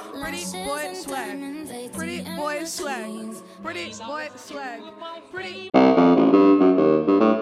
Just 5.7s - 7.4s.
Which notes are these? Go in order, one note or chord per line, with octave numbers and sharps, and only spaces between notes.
C2
F2
A1
G2
F#2
D#2
G2
A2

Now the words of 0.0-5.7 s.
Pretty boy and swag. Pretty boy swag. Pretty boy swag. Pretty